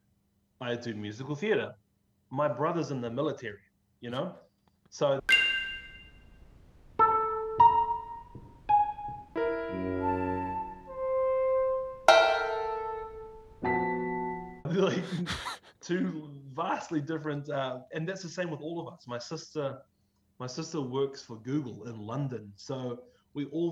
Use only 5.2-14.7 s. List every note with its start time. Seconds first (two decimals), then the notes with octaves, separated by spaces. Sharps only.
5.29 G6 C7 F7
6.99 A4
7.60 A#5
8.69 G#5
9.36 E4 A#4
9.71 F#2
10.00 A5
10.88 C5
12.08 A4 A#4 E5 G5
13.62 F3 B3 F#4 A5 B6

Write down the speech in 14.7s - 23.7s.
like, two vastly different, uh, and that's the same with all of us. My sister, my sister works for Google in London. So, we're all